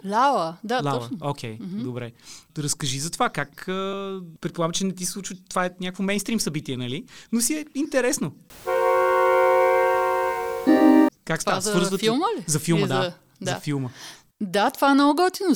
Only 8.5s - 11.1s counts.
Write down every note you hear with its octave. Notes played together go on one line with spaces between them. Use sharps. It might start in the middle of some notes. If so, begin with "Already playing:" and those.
F#4 A#4 C5
C4 D#4 G4 D5 A#5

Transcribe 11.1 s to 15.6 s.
Как става? за Свързват филма ли? За филма, Или да. за- да. За филма. Да, това е много готино.